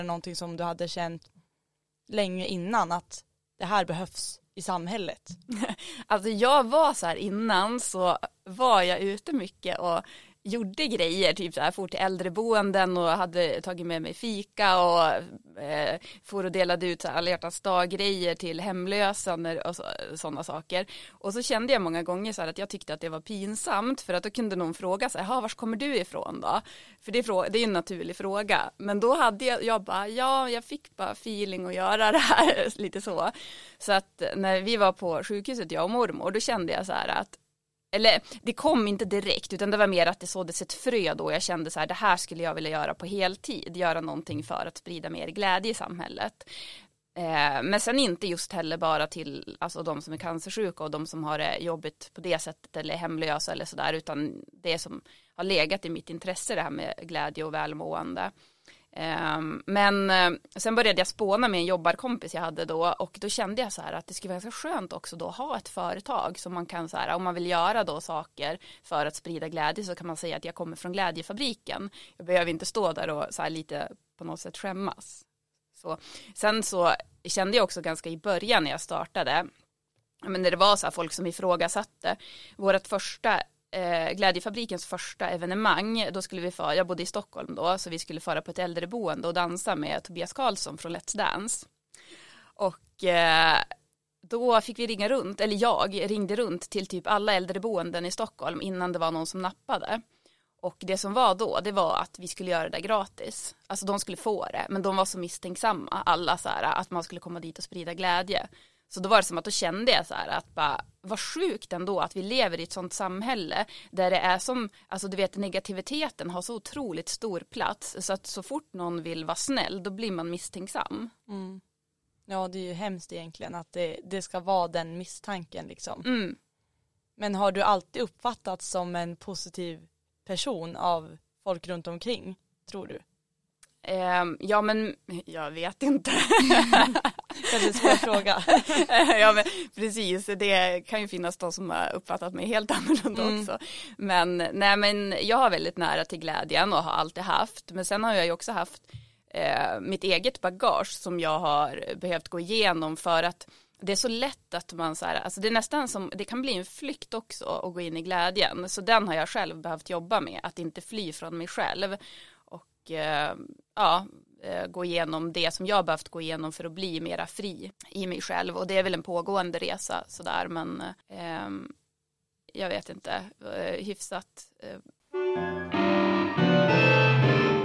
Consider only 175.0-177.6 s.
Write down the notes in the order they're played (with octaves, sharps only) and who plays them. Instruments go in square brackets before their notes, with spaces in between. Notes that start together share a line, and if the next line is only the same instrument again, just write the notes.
[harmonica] D4 [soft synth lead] F#4
[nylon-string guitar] F2 [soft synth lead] G#6
[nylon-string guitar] G2 [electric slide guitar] D#4 F4 [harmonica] A#5 [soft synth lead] D6
[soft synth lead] C#3 [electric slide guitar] F3 [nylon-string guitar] B3 D4 F#4 [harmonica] F#5
[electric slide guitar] C3 B4 [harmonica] D#4 E5 A5 [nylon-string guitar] E4 A4 [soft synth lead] C5
[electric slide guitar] D3 G#3 A#3 [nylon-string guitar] C4 D#4 [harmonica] F4 A4 [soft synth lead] G4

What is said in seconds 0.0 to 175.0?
det någonting som du hade känt länge innan att det här behövs i samhället? Alltså jag var så här innan så var jag ute mycket och gjorde grejer, typ så här, for till äldreboenden och hade tagit med mig fika och eh, for och delade ut alla hjärtans dag-grejer till hemlösa och sådana saker. Och så kände jag många gånger så här att jag tyckte att det var pinsamt för att då kunde någon fråga så här, var kommer du ifrån då? För det är, det är en naturlig fråga. Men då hade jag, jag bara, ja, jag fick bara feeling att göra det här, lite så. Så att när vi var på sjukhuset, jag och mormor, då kände jag så här att eller det kom inte direkt utan det var mer att det såddes ett frö då jag kände så här det här skulle jag vilja göra på heltid, göra någonting för att sprida mer glädje i samhället. Eh, men sen inte just heller bara till alltså, de som är cancersjuka och de som har det jobbigt på det sättet eller hemlösa eller sådär utan det som har legat i mitt intresse det här med glädje och välmående. Ehm, men eh, sen började jag spåna med en jobbarkompis jag hade då och då kände jag så här att det skulle vara ganska skönt också då att ha ett företag som man kan så här om man vill göra då saker för att sprida glädje så kan man säga att jag kommer från glädjefabriken. Jag behöver inte stå där och så här lite på något sätt skämmas. Så, sen så kände jag också ganska i början när jag startade men när det var så här folk som ifrågasatte vårt första eh, Glädjefabrikens första evenemang, då skulle vi fara, jag bodde i Stockholm då, så vi skulle fara på ett äldreboende och dansa med Tobias Karlsson från Let's Dance. Och eh, då fick vi ringa runt, eller jag ringde runt till typ alla äldreboenden i Stockholm innan det var någon som nappade. Och det som var då, det var att vi skulle göra det gratis. Alltså de skulle få det, men de var så misstänksamma, alla så här, att man skulle komma dit och sprida glädje. Så då var det som att då kände jag så här att bara vad sjukt ändå att vi lever i ett sånt samhälle där det är som, alltså du vet negativiteten har så otroligt stor plats så att så fort någon vill vara snäll då blir man misstänksam. Mm. Ja det är ju hemskt egentligen att det, det ska vara den misstanken liksom. Mm. Men har du alltid uppfattats som en positiv person av folk runt omkring, tror du? Um, ja men jag vet inte. Kanske en svår fråga. ja men precis, det kan ju finnas de som har uppfattat mig helt annorlunda mm. också. Men nej men jag har väldigt nära till glädjen och har alltid haft. Men sen har jag ju också haft eh, mitt eget bagage som jag har behövt gå igenom för att det är så lätt att man så här, alltså det är nästan som, det kan bli en flykt också att gå in i glädjen. Så den har jag själv behövt jobba med, att inte fly från mig själv. Och eh, ja, eh, gå igenom det som jag behövt gå igenom för att bli mera fri i mig själv. Och det är väl en pågående resa sådär, men eh, jag vet inte, eh, hyfsat eh,